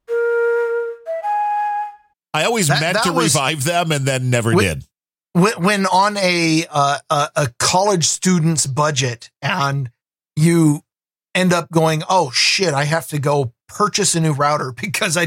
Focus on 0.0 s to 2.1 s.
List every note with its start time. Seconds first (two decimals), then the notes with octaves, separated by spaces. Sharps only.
0.09 A#4
1.07 E5
1.23 G#5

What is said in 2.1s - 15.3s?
I always That- meant that to was- revive them and then never Wh- did. when, when on a, uh, a a college student's budget and you end up going, oh shit, I have to go purchase a new router because I